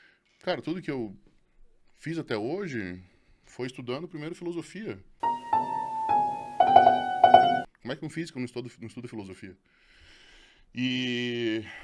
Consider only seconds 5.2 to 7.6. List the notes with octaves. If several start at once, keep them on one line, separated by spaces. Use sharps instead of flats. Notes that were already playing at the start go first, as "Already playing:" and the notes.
A#5
A5
G#5
F#5
G5
F#5
F#5
F#5
F#5
F5